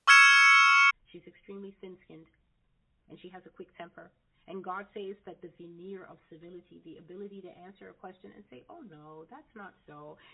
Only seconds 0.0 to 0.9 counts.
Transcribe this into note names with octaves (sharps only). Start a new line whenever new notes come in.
C#6 E6 F6 G#6 C#7 E7